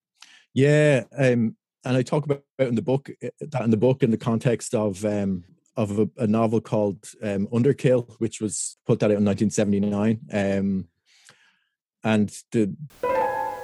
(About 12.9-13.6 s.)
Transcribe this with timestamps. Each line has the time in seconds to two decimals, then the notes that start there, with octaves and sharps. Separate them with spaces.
13.03 B4
13.09 C5
13.15 A5
13.21 G#5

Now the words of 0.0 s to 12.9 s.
Yeah, um, and I talk about in the book eh, that in the book in the context of um, of a, a, novel called um, Underkill, which was put out in 1979. Um, and the